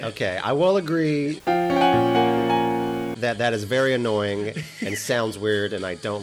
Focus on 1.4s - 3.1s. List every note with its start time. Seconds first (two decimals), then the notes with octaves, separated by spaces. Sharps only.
1.47 F3 F5 G5
1.70 C#4
1.76 G5
1.81 F#5 G#5
1.93 A#2
2.15 A#3 F#5 G#5
2.38 F3
2.49 G#5 A#5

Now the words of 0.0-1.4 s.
Okay, I will agree